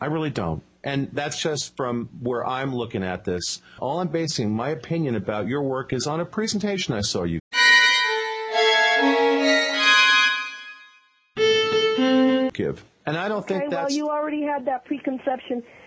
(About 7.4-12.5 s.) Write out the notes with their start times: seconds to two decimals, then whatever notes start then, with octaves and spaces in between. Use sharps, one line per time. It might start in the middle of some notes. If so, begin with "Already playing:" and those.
7.54 B5 F#6 G6 A#6 C7 D7
8.05 A4
8.51 A4 E5 F5 C#6 G#6
8.98 C#4 A#4 E5
9.41 D#5 F6 A#6 B6 C#7
9.74 C6 D#6 F#6 G#6 D7
11.38 A4
11.98 C4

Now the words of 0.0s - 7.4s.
I really don't. And that's just from where I'm looking at this. All I'm basing my opinion about your work is on a presentation I saw you